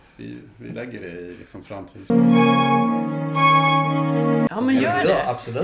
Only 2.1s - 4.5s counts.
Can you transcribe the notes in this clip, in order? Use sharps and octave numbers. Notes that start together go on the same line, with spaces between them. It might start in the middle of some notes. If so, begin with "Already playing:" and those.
Already playing: C#3 F3 A#3 C#4
G#5 C#6
D#3 C#4
G#5 C#6
D#3 A#3 C#4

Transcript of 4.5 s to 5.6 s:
Ja, men gör det. Absolut.